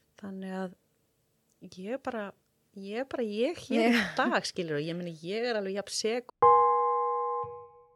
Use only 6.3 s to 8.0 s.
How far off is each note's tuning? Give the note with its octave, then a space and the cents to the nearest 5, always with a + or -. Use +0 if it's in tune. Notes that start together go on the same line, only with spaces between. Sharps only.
B4 -45 G#5 +0 C6 +0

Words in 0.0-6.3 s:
Þannig að ég bara ég bara ég hér í dag skilur og ég meni ég er alveg jafn seg